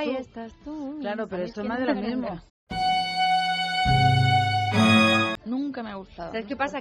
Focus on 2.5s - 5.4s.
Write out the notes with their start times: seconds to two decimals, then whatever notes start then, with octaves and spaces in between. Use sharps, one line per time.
2.71 F3 F#5
3.85 G#2 C3
4.72 A2 D#6 G#6